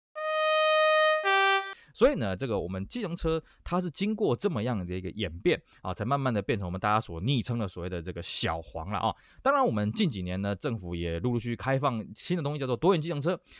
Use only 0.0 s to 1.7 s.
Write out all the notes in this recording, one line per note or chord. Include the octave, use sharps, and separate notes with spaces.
D#5
G4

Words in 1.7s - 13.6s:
所以呢，这个我们机动车它是经过这么样的一个演变啊，才慢慢的变成我们大家所昵称的所谓的这个小黄了啊。当然，我们近几年呢，政府也陆陆续续开放新的东西，叫做多元机动车。